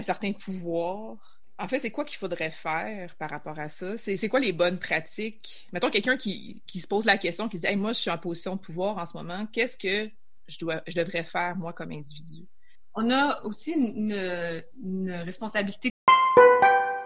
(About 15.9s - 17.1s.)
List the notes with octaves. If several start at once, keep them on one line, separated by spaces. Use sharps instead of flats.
C6
B4
G5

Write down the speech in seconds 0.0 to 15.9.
certain pouvoir en fait, c'est quoi qu'il faudrait faire par rapport à ça? C'est quoi les bonnes pratiques? Mettons quelqu'un qui, se pose la question, qui se dit Moi, je suis en position de pouvoir en ce moment, qu'est-ce que je, dois, je devrais faire, moi, comme individu? On a aussi une, responsabilité